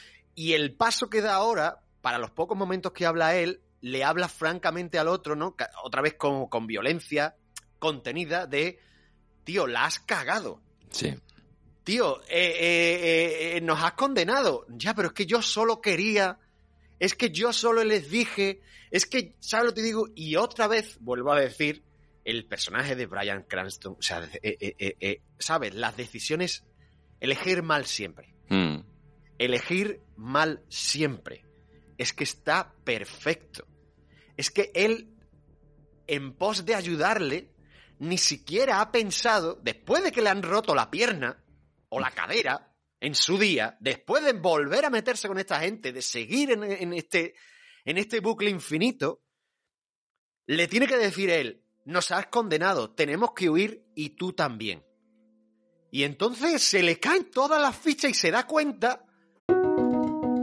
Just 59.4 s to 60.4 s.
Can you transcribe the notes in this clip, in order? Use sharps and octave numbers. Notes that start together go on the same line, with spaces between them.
F#4
D#4
B3
D#4
D#4
B3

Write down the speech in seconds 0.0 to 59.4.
Y el paso que da ahora, para los pocos momentos que habla él, le habla francamente al otro, ¿no? Otra vez con, con violencia contenida de, tío, la has cagado. sí. Tío, eh, eh, eh, nos has condenado. Ya, pero es que yo solo quería. Es que yo solo les dije. Es que, ¿sabes lo que te digo? Y otra vez, vuelvo a decir, el personaje de Brian Cranston. O sea, ¿sabes? Las decisiones. Elegir mal siempre. Mm, elegir mal siempre. Es que está perfecto. Es que él, en pos de ayudarle, ni siquiera ha pensado, después de que le han roto la pierna o la cadera en su día, después de volver a meterse con esta gente, de seguir en, en este, en este bucle infinito, le tiene que decir él, nos has condenado, tenemos que huir y tú también. Y entonces se le caen todas las fichas y se da cuenta